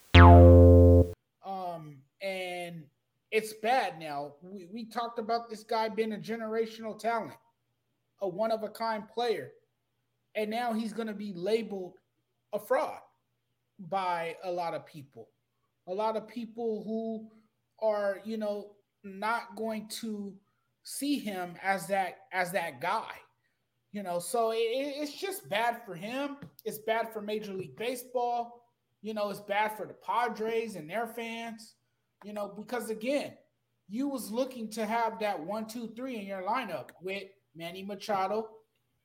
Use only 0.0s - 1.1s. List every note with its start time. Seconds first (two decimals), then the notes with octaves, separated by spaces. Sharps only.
0.14 F2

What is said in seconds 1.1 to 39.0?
um, and it's bad now. We, we talked about this guy being a generational talent, a one of a kind player, and now he's going to be labeled a fraud by a lot of people. A lot of people who are, you know, not going to see him as that as that guy. You know, so it, it's just bad for him. It's bad for Major League Baseball. You know, it's bad for the Padres and their fans. You know, because again, you was looking to have that one, two, three in your lineup with Manny Machado,